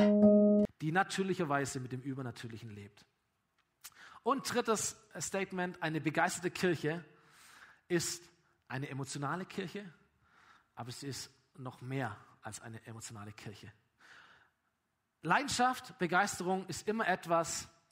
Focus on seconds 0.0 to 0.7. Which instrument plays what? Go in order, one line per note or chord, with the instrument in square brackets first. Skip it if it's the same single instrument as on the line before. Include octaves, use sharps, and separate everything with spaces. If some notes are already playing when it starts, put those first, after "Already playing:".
Already playing: [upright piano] G#3 D#5
G#3 D#5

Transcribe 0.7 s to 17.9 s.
die natürlicherweise mit dem Übernatürlichen lebt. Und drittes Statement, eine begeisterte Kirche ist eine emotionale Kirche, aber sie ist noch mehr als eine emotionale Kirche. Leidenschaft, Begeisterung ist immer etwas,